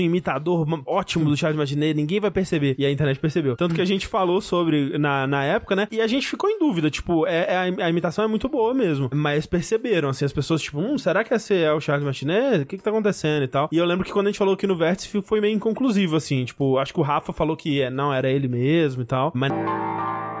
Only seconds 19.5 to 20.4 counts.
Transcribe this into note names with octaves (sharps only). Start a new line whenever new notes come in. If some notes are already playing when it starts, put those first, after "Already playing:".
Already playing: A2 E3 G3 G5 A#5
A5 C6
A#5 D6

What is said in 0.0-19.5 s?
imitador ótimo do Charles Martinet, ninguém vai perceber. E a internet percebeu. Tanto que a gente falou sobre na, na época, né? E a gente ficou em dúvida, tipo, é, é a, imitação é muito boa mesmo. Mas perceberam, assim, as pessoas, tipo, hum, será que esse é o Charles Martinet? O que que tá acontecendo e tal? E eu lembro que quando a gente falou aqui no Vértice, foi meio inconclusivo, assim, tipo, acho que o Rafa falou que é, não era ele mesmo e tal, mas